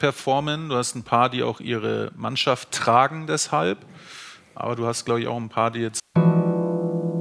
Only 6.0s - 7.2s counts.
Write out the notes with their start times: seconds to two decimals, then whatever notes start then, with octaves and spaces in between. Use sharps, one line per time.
6.15 E3 F3 G#3 D4 F#4